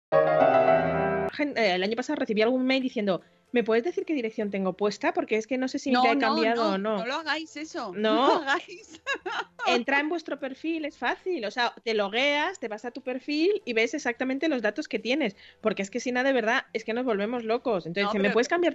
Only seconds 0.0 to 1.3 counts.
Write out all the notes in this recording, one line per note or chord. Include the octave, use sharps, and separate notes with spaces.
D#3 C#5 D#5
D#5 F5
C3 E5 F#5
E5 F#5
E2 E5 F#5
G3